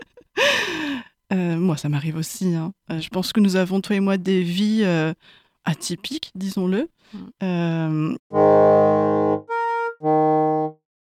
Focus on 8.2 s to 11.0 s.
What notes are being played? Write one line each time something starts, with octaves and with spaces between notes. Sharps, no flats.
G#2 D#3 G#3
A#4
D#3